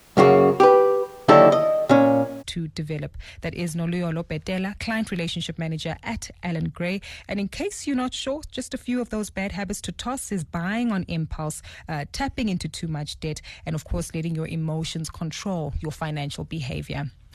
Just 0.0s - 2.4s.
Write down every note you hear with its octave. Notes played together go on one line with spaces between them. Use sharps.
F#2 C#3 A#3 F#4
G4 B4
D#2 D3 F#3 D#4 E4 A4
D#5
A#2 C#4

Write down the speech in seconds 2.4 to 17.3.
to develop. That is Noluyolo Betela, client relationship manager at Allan Gray. And in case you're not sure, just a few of those bad habits to toss is buying on impulse, uh, tapping into too much debt, and of course, letting your emotions control your financial behavior.